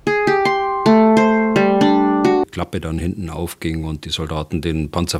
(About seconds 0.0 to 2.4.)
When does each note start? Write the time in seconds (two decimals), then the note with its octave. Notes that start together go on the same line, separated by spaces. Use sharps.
0.07 G#4
0.27 G4
0.45 C6
0.86 A3
1.17 C5
1.56 G3
1.81 D4
2.25 F#4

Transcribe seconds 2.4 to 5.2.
Klappe dann hinten aufging und die Soldaten den Panzer